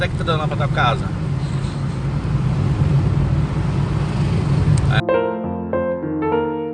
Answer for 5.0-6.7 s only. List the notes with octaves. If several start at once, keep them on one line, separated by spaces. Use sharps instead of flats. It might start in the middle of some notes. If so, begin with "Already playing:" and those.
Already playing: A2 F3
C5
A3 A#4
F2
F2 C5
D#3
A4
A#3 A#4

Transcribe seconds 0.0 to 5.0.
é que tá dando lá pra tua casa? Aí